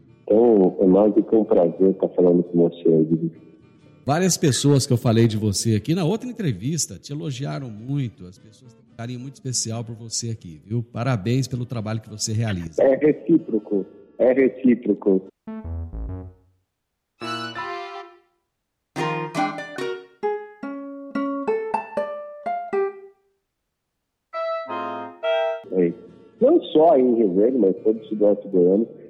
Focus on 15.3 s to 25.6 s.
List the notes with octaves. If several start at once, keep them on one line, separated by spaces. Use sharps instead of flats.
A3
E2
A1
F#2
A#2 E4 E6 F#6
F4 G4 B5 E6 A6
D#3 F3 G3 F4 A#4
E3 G#3 D4 G5
D5
F#4 A#4
G#4
C#4
C#4
A4
A5
D5
F5
G4
E5
A2 C4 F4 G#4 D#5 A#5
A#4 E5 G5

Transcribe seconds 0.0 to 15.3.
Então, é mais do que um prazer estar falando com você aí, Várias pessoas que eu falei de você aqui na outra entrevista te elogiaram muito. As pessoas têm um carinho muito especial por você aqui, viu? Parabéns pelo trabalho que você realiza. É recíproco, é recíproco.